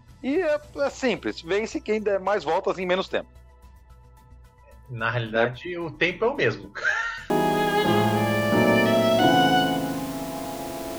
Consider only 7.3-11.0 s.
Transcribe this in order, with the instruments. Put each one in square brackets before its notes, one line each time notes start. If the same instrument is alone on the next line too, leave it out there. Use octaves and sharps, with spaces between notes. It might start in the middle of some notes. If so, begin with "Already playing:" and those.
Already playing: [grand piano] E3 G3 B3 D#4 F#4 [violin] G#4
[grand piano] A2 F3 G#3
[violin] D5
[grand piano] A#2 F#3 A3 C4 D#4
[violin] E5
[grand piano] C#3 E3 A3 C4 F4 [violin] F#5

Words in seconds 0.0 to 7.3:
E é, é simples, vence quem der mais voltas em menos tempo. Na realidade, o tempo é o mesmo.